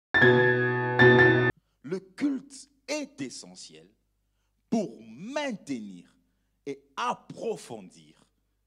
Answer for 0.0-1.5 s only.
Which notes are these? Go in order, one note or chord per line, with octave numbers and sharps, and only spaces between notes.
A6
B2 G#6
B2 A6
A6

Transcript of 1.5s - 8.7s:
Le culte est essentiel pour maintenir et approfondir